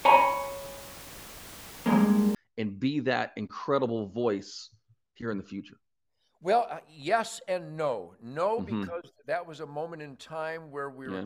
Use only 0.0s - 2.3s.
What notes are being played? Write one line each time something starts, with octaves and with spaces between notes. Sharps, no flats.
C#5 G#5 A#5 B5
G2 F3 G#3 A#3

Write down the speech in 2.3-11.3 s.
and be that incredible voice here in the future? Well, uh, yes and no. No, mm-hmm. because that was a moment in time where we were yeah.